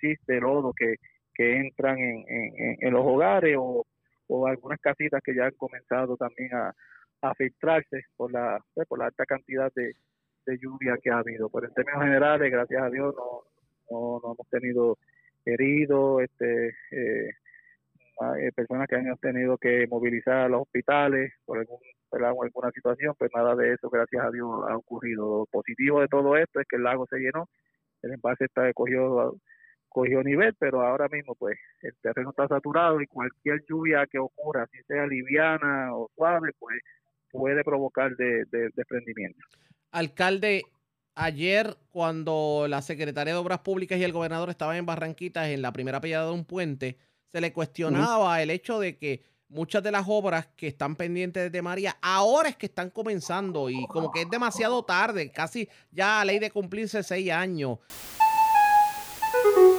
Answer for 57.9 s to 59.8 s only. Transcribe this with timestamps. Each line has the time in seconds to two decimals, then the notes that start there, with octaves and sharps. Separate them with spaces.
58.20 A5
58.37 A5
58.54 G#5
59.22 A5
59.34 B4
59.44 G#4
59.56 F#4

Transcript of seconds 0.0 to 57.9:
de lodo que, que entran en, en, en los hogares o, o algunas casitas que ya han comenzado también a, a filtrarse por la pues, por la alta cantidad de, de lluvia que ha habido. Pero en términos generales, gracias a Dios, no, no, no hemos tenido heridos, este, eh, personas que han tenido que movilizar a los hospitales por algún, alguna situación, pues nada de eso, gracias a Dios, ha ocurrido. Lo positivo de todo esto es que el lago se llenó, el envase está cogió cogió nivel, pero ahora mismo pues el terreno está saturado y cualquier lluvia que ocurra, si sea liviana o suave, pues puede provocar de, de, desprendimiento. Alcalde, ayer cuando la Secretaría de Obras Públicas y el gobernador estaban en Barranquitas en la primera pellada de un puente, se le cuestionaba el hecho de que muchas de las obras que están pendientes de María ahora es que están comenzando y como que es demasiado tarde, casi ya a ley de cumplirse seis años.